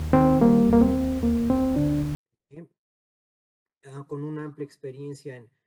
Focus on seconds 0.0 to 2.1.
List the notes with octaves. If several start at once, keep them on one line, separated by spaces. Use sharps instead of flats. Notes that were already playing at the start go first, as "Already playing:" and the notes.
Already playing: D#2
D#3 C4
G3 A#3
D#2 A#3
C4
D#2
D2 A#3
D2 C4
D3 D4